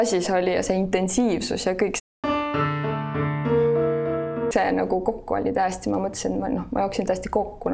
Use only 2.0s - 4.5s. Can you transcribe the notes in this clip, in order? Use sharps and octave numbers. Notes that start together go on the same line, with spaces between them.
D4
D3
A3
D3
A#3
E4
E4
A#3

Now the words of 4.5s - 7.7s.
see nagu kokku oli täiesti, ma mõtlesin, ma noh, ma jooksin täiesti kokku